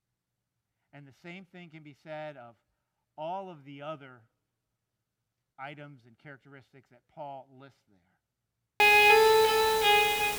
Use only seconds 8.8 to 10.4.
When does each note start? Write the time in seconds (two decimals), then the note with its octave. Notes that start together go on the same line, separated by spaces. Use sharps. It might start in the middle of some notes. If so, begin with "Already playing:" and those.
Already playing: G#4
9.10 A4
9.46 A4
9.83 G#4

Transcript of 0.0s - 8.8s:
And the same thing can be said of all of the other items and characteristics that Paul lists there.